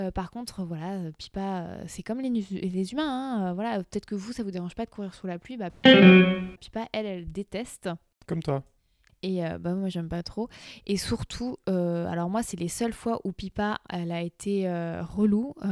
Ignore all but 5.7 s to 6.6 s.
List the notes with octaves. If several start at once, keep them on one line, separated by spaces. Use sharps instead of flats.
C4
G3
F#3